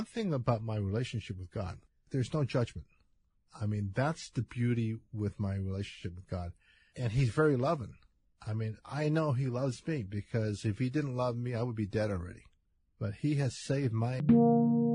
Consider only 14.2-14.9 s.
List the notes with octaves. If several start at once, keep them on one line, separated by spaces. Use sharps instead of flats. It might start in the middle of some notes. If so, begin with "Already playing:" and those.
Already playing: D3 F3
A#3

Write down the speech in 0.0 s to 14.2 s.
thing about my relationship with God, there's no judgment. I mean, that's the beauty with my relationship with God. And he's very loving. I mean, I know he loves me because if he didn't love me, I would be dead already. But he has saved my